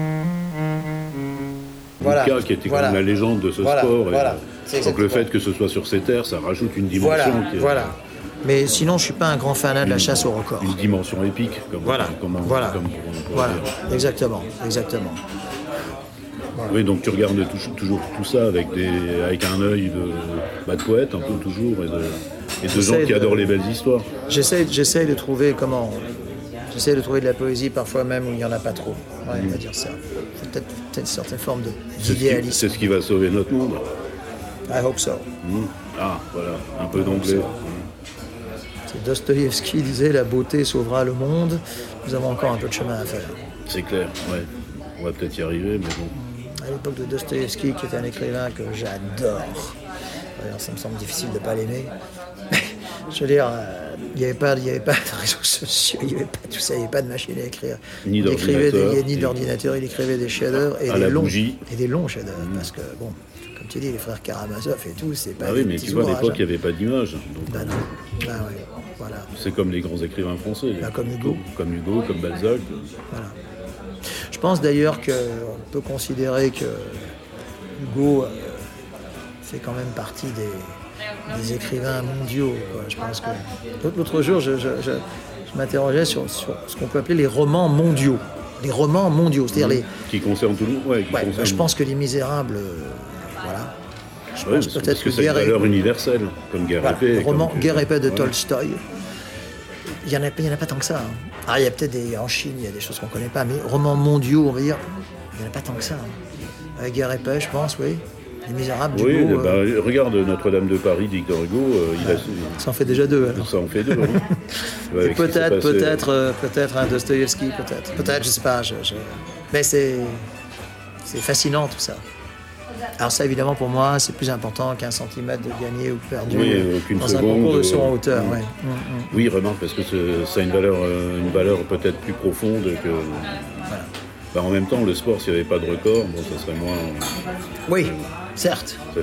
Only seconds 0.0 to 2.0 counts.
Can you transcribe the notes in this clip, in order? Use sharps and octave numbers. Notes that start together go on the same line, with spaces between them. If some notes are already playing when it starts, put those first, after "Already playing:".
Already playing: D#3
F3
D#3
D#3
C#3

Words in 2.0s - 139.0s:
voilà. qui était quand même la légende de ce sport. Voilà. donc le fait que ce soit sur ces terres, ça rajoute une dimension. Qui est... Voilà. Mais sinon, je suis pas un grand fanat de la chasse au record. Une dimension épique, comme voilà. Comme, voilà. Comme, voilà. Exactement, exactement. Oui, donc tu regardes toujours tout ça avec, des, avec un œil de, bah, de poète, un peu toujours, et de, et de gens qui adorent les belles histoires. J'essaie, de trouver comment. J'essaie de trouver de la poésie parfois même où il n'y en a pas trop. Ouais, on va dire ça. Peut-être une certaine forme d'idéalisme. C'est ce qui va sauver notre monde. I hope so. Mmh. Ah, voilà, un peu d'anglais. C'est Dostoïevski disait la beauté sauvera le monde. Nous avons encore un peu de chemin à faire. C'est clair, ouais. On va peut-être y arriver, mais bon l'époque de Dostoevsky, qui était un écrivain que j'adore. D'ailleurs, ça me semble difficile de ne pas l'aimer. Je veux dire, euh, il n'y avait, pas, avait pas de réseaux sociaux, il n'y avait pas tout ça, il n'y avait pas de machine à écrire. Ni d'ordinateur. Ni d'ordinateur, il écrivait des chefs-d'œuvre et, des longs, et des longs chefs-d'œuvre. Mmh. Parce que, bon, comme tu dis, les frères Karamazov et tout, c'est pas. Ah oui, mais tu vois, à l'époque, il n'y avait pas d'image. Ben non. Ben ouais. Voilà. C'est comme les grands écrivains français. Ben, comme Hugo. Comme Hugo, comme Balzac. Voilà. Je pense d'ailleurs qu'on peut considérer que Hugo euh, fait quand même partie des, écrivains mondiaux. Je pense que l'autre jour, je, m'interrogeais sur, ce qu'on peut appeler les romans mondiaux. Les romans mondiaux, c'est-à-dire mmh. les qui concernent tout le monde. Ouais, Je pense que les Misérables, euh, voilà. Je pense peut-être que, c'est une valeur universelle, comme Guerre voilà, épée. Roman Guerre épée de Tolstoï. Il n'y en, en, a pas tant que ça. Hein. Ah, il y a peut-être des. En Chine, il y a des choses qu'on ne connaît pas, mais romans mondiaux, on va dire, il n'y en a pas tant que ça. Hein. Avec Guerre et Paix, je pense, oui. Les Misérables, du Oui, coup, bah, euh... regarde Notre-Dame de Paris d'Hictor Hugo. Euh, il a... Ça en fait déjà deux. Alors. Ça en fait deux, oui. ouais, peut-être, peut-être, euh, peut-être un Dostoïevski, peut-être. Peut-être, je sais pas. Je, je... Mais c'est. C'est fascinant tout ça. Alors ça, évidemment, pour moi, c'est plus important qu'un centimètre de gagné ou perdu oui, dans un concours de saut en hauteur. Ouais. Mm, mm. Oui, remarque, parce que ça a une valeur, euh, une valeur peut-être plus profonde que... Voilà. Bah, en même temps, le sport, s'il n'y avait pas de record, bon, ça serait moins... Oui, certes. Ça